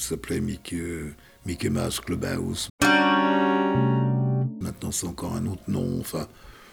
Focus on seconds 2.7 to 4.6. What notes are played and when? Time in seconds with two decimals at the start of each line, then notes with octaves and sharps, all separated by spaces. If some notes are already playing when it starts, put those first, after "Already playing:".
2.82 G3 C#4 D4 F#4 A#5
3.75 C3 A3